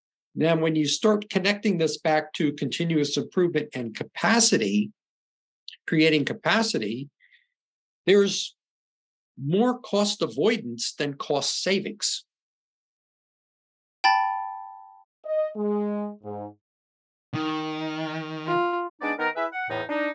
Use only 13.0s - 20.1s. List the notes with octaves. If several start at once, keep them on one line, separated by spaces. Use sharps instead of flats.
G5 A5 B5 A6
D#5
G#3
G#2
D#3
F4
G#3 B3 D4 D#4 D5
D#3 B3 D#4 A#4
E4 G#4 B4 E5
F#5
E2 A2 D#4
D4 D#4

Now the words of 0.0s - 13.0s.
Now, when you start connecting this back to continuous improvement and capacity, creating capacity, there's more cost avoidance than cost savings.